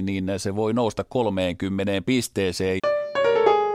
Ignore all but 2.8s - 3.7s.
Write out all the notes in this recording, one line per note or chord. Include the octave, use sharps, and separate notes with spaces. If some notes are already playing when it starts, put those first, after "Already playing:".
D5
C#5
A#4
A4
G#4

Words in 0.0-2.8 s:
niin se voi nousta 30 pisteeseen,